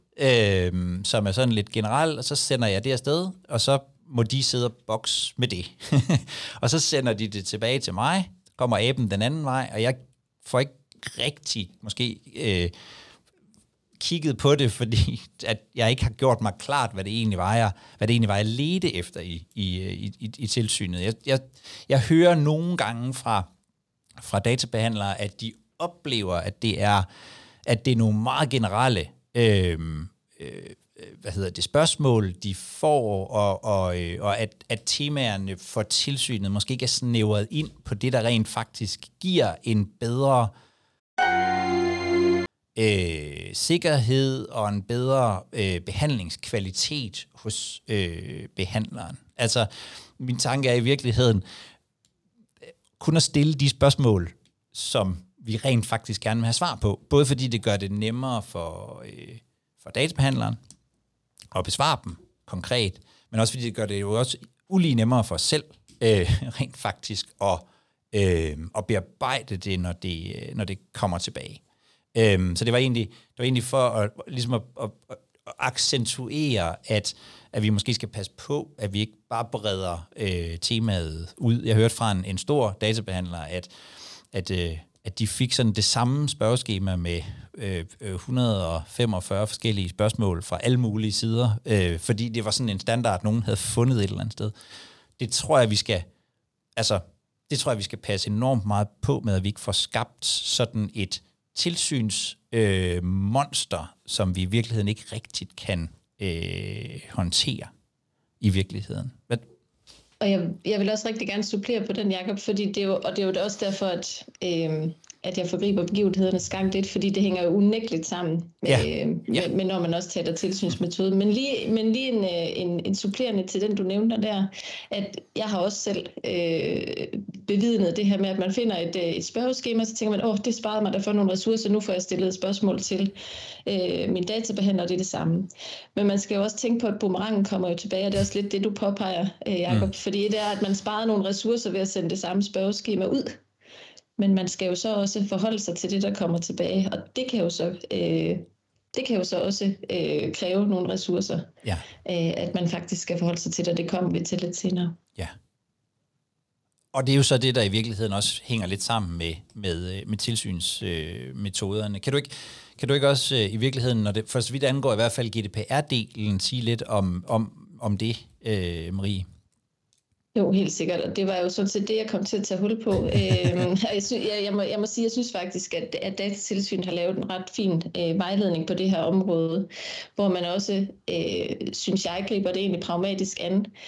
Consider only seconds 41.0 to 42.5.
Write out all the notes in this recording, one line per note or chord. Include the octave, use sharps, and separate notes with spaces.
F#2 F4 F#5 G5 A#5 C7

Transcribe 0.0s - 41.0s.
øh, som er sådan lidt generelt, og så sender jeg det afsted, og så må de sidde og boks med det. og så sender de det tilbage til mig, kommer aben den anden vej, og jeg får ikke rigtig måske øh, kigget på det, fordi at jeg ikke har gjort mig klart, hvad det egentlig var, jeg, hvad det egentlig var, jeg ledte efter i, i, i, i tilsynet. Jeg, jeg, jeg hører nogle gange fra, fra databehandlere, at de oplever, at det er, at det er nogle meget generelle øhm, øh, øh, hvad hedder det, spørgsmål, de får, og, og, øh, og at, at temaerne for tilsynet måske ikke er snævret ind på det, der rent faktisk giver en bedre øh,